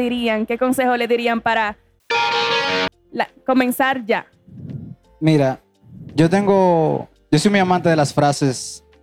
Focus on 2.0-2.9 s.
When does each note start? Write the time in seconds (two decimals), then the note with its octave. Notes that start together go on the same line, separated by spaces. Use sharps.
2.11 A#4 D5 G#5
2.32 C5 D5
2.51 C#4
2.67 F#2